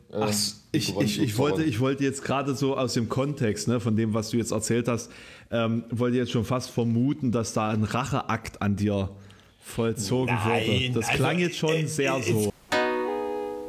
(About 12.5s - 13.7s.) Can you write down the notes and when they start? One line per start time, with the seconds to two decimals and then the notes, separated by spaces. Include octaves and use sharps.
12.71 B3 D#4 F#4
13.08 G#4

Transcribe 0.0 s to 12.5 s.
Äh, Ach, ich, ich, ich, wollte, ich wollte jetzt gerade so aus dem Kontext, ne, von dem, was du jetzt erzählt hast, ähm, wollte jetzt schon fast vermuten, dass da ein Racheakt an dir vollzogen nein, wurde. Das also, klang jetzt schon äh, sehr es so.